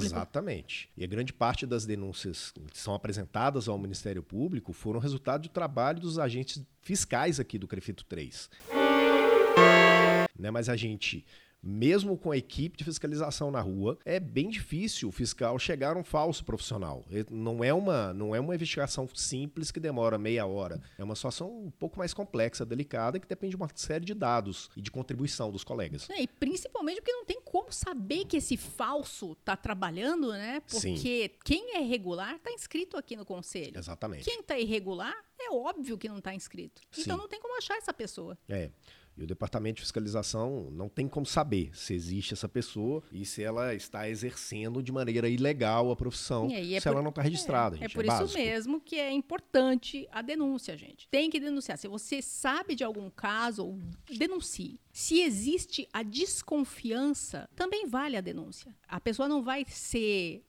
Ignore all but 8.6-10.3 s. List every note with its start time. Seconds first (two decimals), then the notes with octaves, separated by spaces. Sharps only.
8.71 C#4 D4 G4 A4 A#4
9.57 F3 E4 C#5